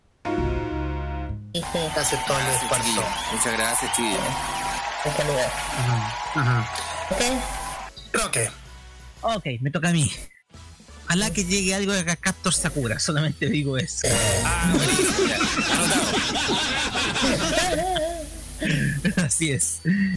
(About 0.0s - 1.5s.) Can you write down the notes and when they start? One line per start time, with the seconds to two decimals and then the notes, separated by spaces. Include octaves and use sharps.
0.25 G#2 G#3 F4 F#4
0.38 G1 C2
0.56 F#2 A#2
0.71 C#2
1.29 G#2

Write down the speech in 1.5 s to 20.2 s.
Hace todo el esfuerzo. Muchas gracias, chiquillos. Roque. Ok, me toca a mí. Ojalá que llegue algo de Captor Sakura, solamente digo eso. Ah, Así es.